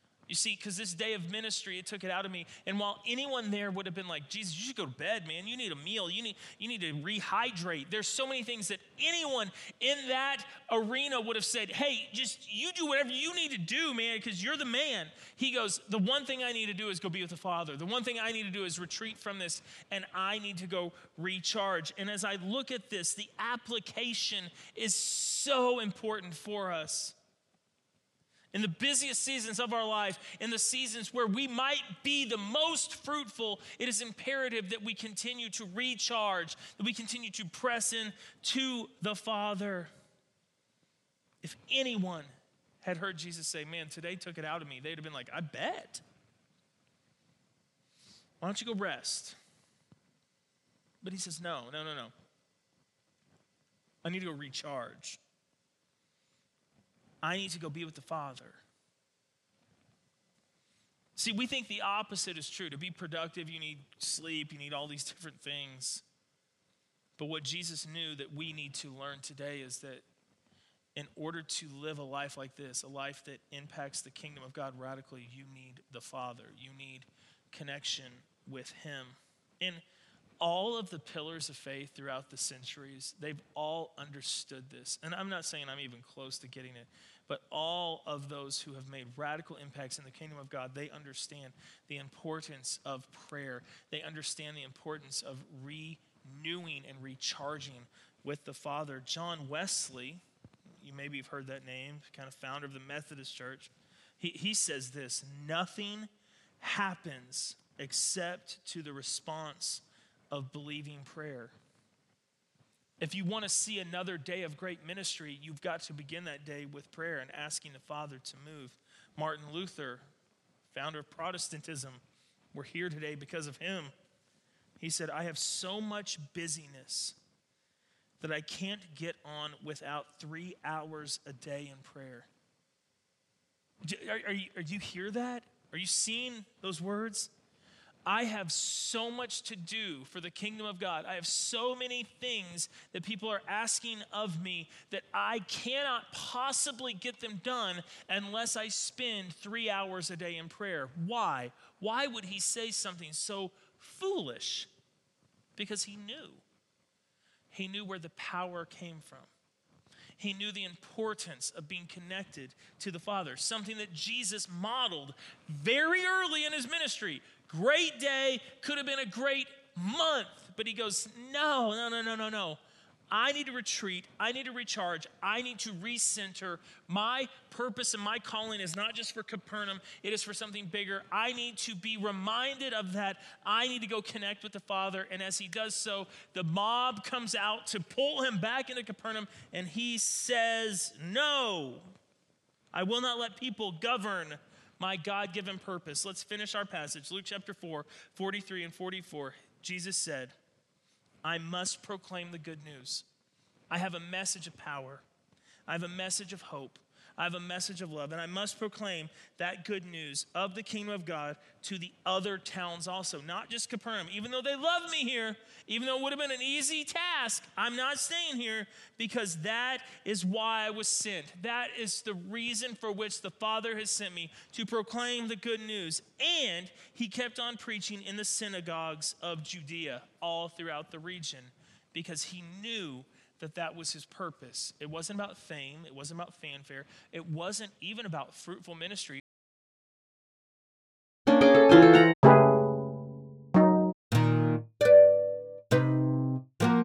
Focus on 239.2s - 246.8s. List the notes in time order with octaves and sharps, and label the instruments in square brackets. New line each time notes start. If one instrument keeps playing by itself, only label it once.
[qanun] A#3 C#4 D4
C#4 G#4 D#5 D6
A4
E3 F4 C5 G#5
A4
F#5 A#5
[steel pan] C#3 A3 G4 G#4 B4
F#3 D#4
[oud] A#2 D#3
B4 D5
C3 D#4 B4
F3 A#3 F#4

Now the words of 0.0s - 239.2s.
You see, because this day of ministry, it took it out of me. And while anyone there would have been like, Jesus, you should go to bed, man. You need a meal. You need, you need to rehydrate. There's so many things that anyone in that arena would have said, hey, just you do whatever you need to do, man, because you're the man. He goes, the one thing I need to do is go be with the Father. The one thing I need to do is retreat from this, and I need to go recharge. And as I look at this, the application is so important for us in the busiest seasons of our life, in the seasons where we might be the most fruitful, it is imperative that we continue to recharge, that we continue to press in to the Father. If anyone had heard Jesus say, Man, today took it out of me, they'd have been like, I bet. Why don't you go rest? But he says, No, no, no, no. I need to go recharge. I need to go be with the Father. See, we think the opposite is true. To be productive, you need sleep, you need all these different things. But what Jesus knew that we need to learn today is that in order to live a life like this, a life that impacts the kingdom of God radically, you need the Father. You need connection with Him. And all of the pillars of faith throughout the centuries, they've all understood this. And I'm not saying I'm even close to getting it, but all of those who have made radical impacts in the kingdom of God, they understand the importance of prayer. They understand the importance of renewing and recharging with the Father. John Wesley, you maybe have heard that name, kind of founder of the Methodist Church, he, he says this nothing happens except to the response of believing prayer. If you want to see another day of great ministry, you've got to begin that day with prayer and asking the Father to move. Martin Luther, founder of Protestantism, we're here today because of him. He said, I have so much busyness that I can't get on without three hours a day in prayer. Are, are, you, are you hear that? Are you seeing those words? I have so much to do for the kingdom of God. I have so many things that people are asking of me that I cannot possibly get them done unless I spend three hours a day in prayer. Why? Why would he say something so foolish? Because he knew. He knew where the power came from. He knew the importance of being connected to the Father, something that Jesus modeled very early in his ministry. Great day, could have been a great month, but he goes, No, no, no, no, no, no. I need to retreat. I need to recharge. I need to recenter. My purpose and my calling is not just for Capernaum, it is for something bigger. I need to be reminded of that. I need to go connect with the Father. And as he does so, the mob comes out to pull him back into Capernaum, and he says, No, I will not let people govern my God given purpose. Let's finish our passage. Luke chapter 4, 43 and 44. Jesus said, I must proclaim the good news. I have a message of power. I have a message of hope I have a message of love, and I must proclaim that good news of the kingdom of God to the other towns also, not just Capernaum. Even though they love me here, even though it would have been an easy task, I'm not staying here because that is why I was sent. That is the reason for which the Father has sent me to proclaim the good news. And he kept on preaching in the synagogues of Judea all throughout the region because he knew that that was his purpose. It wasn't about fame, it wasn't about fanfare, it wasn't even about fruitful ministry